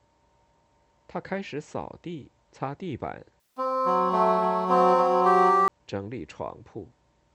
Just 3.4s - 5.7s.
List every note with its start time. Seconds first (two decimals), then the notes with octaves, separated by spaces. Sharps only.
3.58 C4
3.86 F#3
4.13 A3
4.41 F#3
4.69 C4
4.97 F#3
5.25 G4